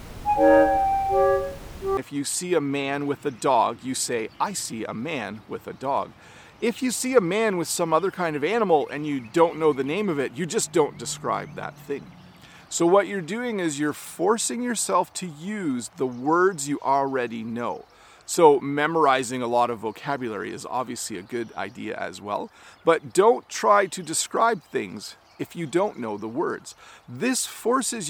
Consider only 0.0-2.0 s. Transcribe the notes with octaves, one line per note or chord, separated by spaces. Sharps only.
G#5
D#4 A#4 C#5 G5
G4 C#5
G4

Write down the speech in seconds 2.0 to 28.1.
if you see a man with a dog, you say, I see a man with a dog. If you see a man with some other kind of animal and you don't know the name of it, you just don't describe that thing. So, what you're doing is you're forcing yourself to use the words you already know. So, memorizing a lot of vocabulary is obviously a good idea as well, but don't try to describe things if you don't know the words. This forces